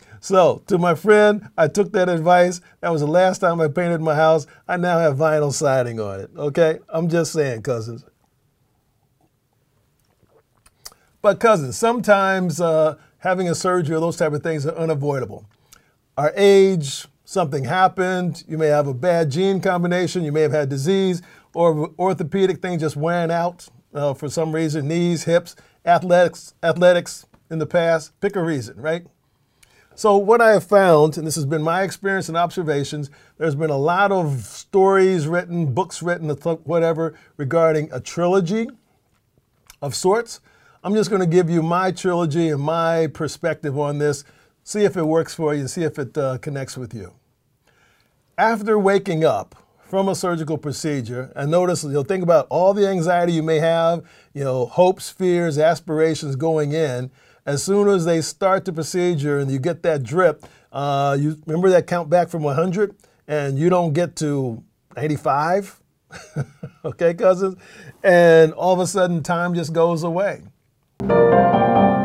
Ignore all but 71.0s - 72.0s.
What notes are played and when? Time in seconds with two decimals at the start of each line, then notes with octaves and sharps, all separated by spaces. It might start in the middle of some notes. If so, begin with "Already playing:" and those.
Already playing: C2 A#2
71.09 F3 A#4 D5
71.32 C2 C5 F5
71.53 A#2 D5 G5
71.75 C2 D5 G5